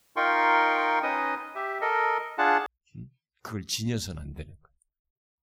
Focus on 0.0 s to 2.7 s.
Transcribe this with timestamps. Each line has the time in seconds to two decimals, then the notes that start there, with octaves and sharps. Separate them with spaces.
0.16 D#4 F4 A#4 G5 C6 C#6
1.03 C#4 D#4 B4 D#5 D#6
1.55 G4 E5
1.81 A4 A#4 D#5
2.38 D4 F4 G#4 F#5 A5